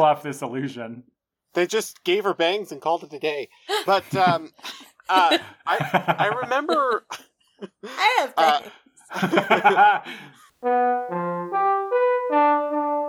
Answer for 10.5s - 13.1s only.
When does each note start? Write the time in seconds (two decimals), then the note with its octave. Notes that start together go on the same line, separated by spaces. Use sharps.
10.64 B3
11.10 F3
11.52 G4
11.92 B4
12.30 D4
12.71 D4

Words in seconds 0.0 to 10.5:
off this illusion? They just gave her bangs and called it a day. But um, uh, I I remember. I have uh, bangs.